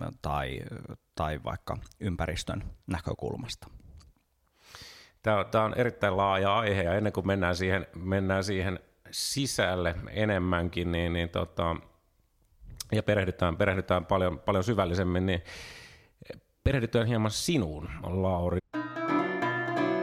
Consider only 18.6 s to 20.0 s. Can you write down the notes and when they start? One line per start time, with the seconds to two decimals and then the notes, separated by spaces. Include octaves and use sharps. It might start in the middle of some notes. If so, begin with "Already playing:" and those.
18.73 B2 D#4
18.96 E4
19.08 F#3 B3 D4
19.19 F4
19.42 B2 F4
19.67 F4
19.76 F#3 B3 D4 E4